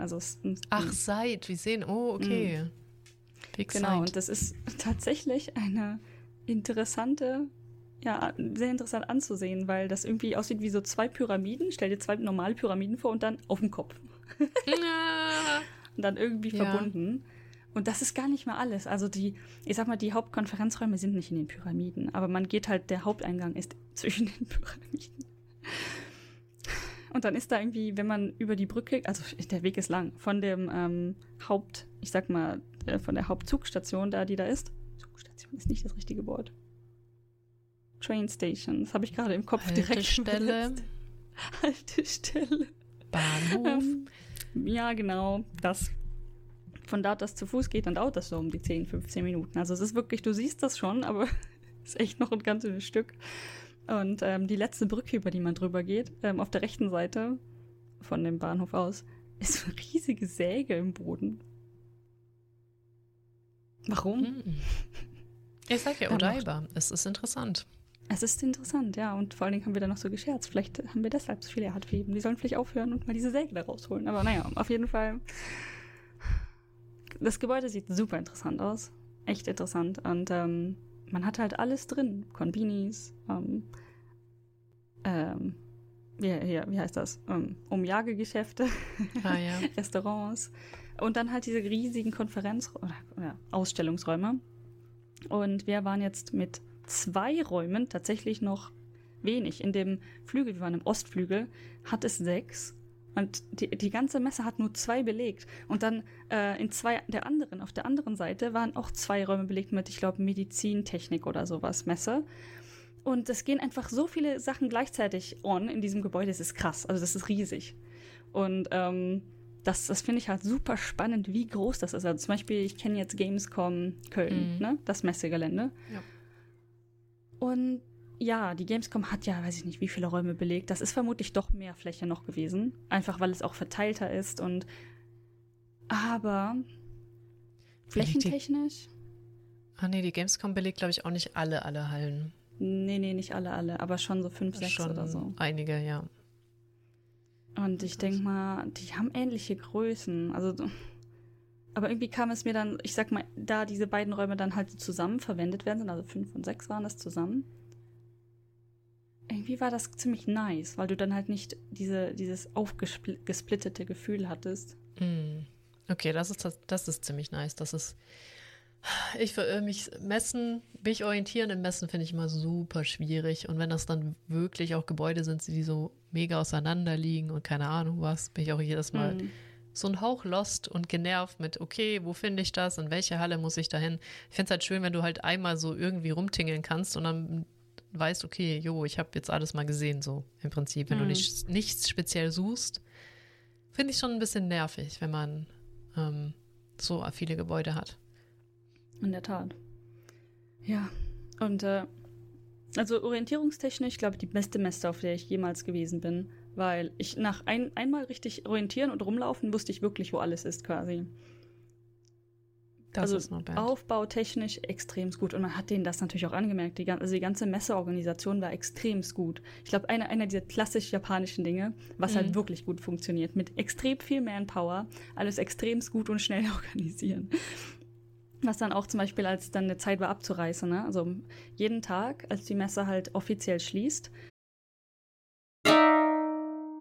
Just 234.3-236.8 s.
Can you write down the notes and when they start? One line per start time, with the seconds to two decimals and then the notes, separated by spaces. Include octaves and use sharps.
235.65 D#4 D5 E5 F5